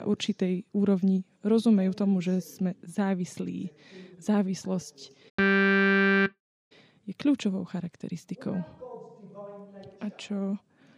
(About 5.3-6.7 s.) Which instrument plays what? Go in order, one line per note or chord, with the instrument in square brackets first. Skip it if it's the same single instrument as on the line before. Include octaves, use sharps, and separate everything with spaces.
[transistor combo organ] G3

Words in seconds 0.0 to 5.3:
určitej úrovni rozumejú tomu, že sme závislí. Závislosť